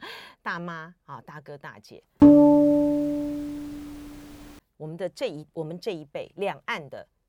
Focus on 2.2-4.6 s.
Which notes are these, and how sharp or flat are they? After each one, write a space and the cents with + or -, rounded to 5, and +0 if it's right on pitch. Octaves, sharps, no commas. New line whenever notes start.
D4 -5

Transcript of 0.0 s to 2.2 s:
大妈啊，大哥大姐，